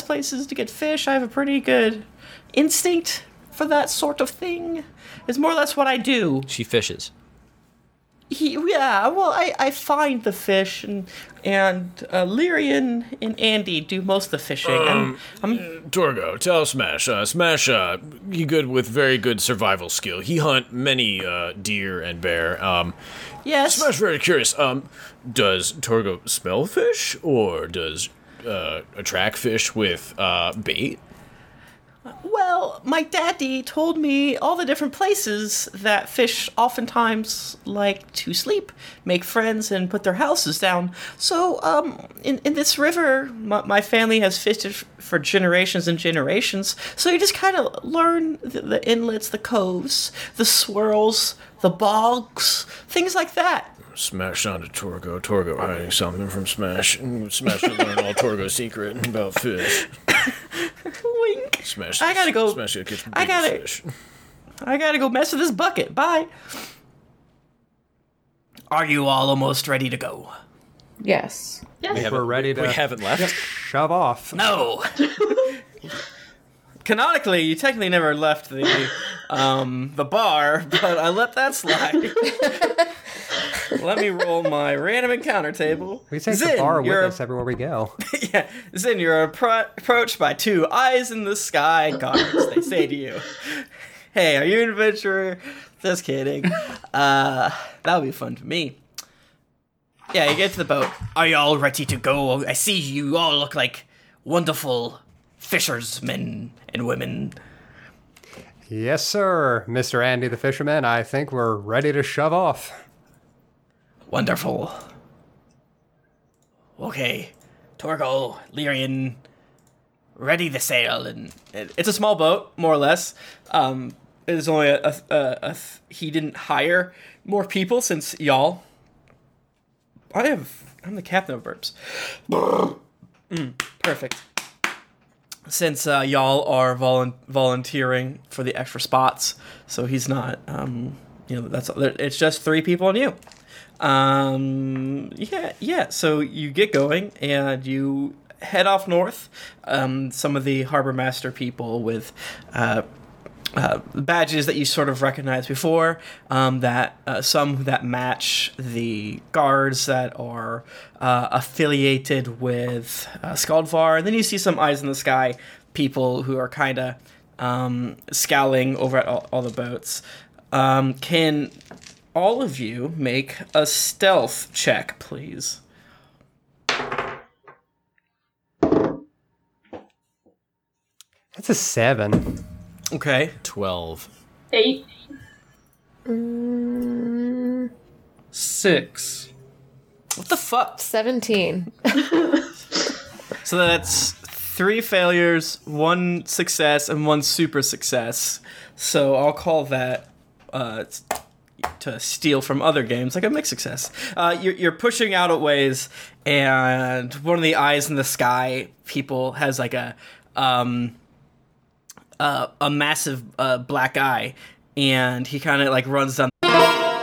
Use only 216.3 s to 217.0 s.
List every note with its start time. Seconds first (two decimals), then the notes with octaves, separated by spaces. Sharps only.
216.43 F4
216.48 A#3
216.54 E4
216.59 A#4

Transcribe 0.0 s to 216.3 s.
places to get fish. I have a pretty good instinct for that sort of thing. It's more or less what I do. She fishes. He, yeah, well, I, I find the fish, and and uh, Lyrian and Andy do most of the fishing. I'm, I'm Torgo, tell Smash. Uh, Smash, uh, he good with very good survival skill. He hunt many uh, deer and bear. Um, yes. Smash, very curious. Um, does Torgo smell fish or does uh, attract fish with uh, bait? Well, my daddy told me all the different places that fish oftentimes like to sleep, make friends, and put their houses down. So, um, in, in this river, my, my family has fished for generations and generations. So you just kind of learn the, the inlets, the coves, the swirls, the bogs, things like that. Smash onto Torgo. Torgo hiding something from Smash. Mm, Smash to learn all Torgo's secret about fish. Wink. Smash. I gotta go- Smash gotta catch I gotta- fish. I gotta go mess with this bucket. Bye. Are you all almost ready to go? Yes. Yes. We're ready to We haven't left. shove off. No. Canonically, you technically never left the um, the bar, but I let that slide. let me roll my random encounter table. We take Zin, the bar with you're us everywhere we go. yeah, Zin, you're appro- approached by two eyes in the sky guards. they say to you, "Hey, are you an adventurer?" Just kidding. Uh, that would be fun for me. Yeah, you get to the boat. Are you all ready to go? I see you all look like wonderful fishersmen and women. Yes, sir, Mr. Andy the fisherman. I think we're ready to shove off. Wonderful. Okay, Torgo, Lyrian, ready to sail, and it's a small boat, more or less. Um, it is only a, a, a, a he didn't hire more people since y'all. I have I'm the captain of burps. Mm, perfect. Since uh, y'all are volun- volunteering for the extra spots, so he's not. Um, you know, that's it's just three people and you. Um, yeah, yeah. So you get going and you head off north. Um, some of the harbor master people with uh, uh, badges that you sort of recognized before. Um, that uh, some that match the guards that are uh, affiliated with uh, Skaldvar, and then you see some eyes in the sky people who are kind of um, scowling over at all, all the boats. Um, can all of you make a stealth check, please? That's a seven. Okay. 12. Eight. Mm, Six. What the fuck? 17. So that's three failures, one success, and one super success. So I'll call that uh, to steal from other games, like a mixed success. Uh, you're, you're pushing out at ways, and one of the eyes in the sky people has like a um, uh, a massive uh, black eye. And he kind of like runs down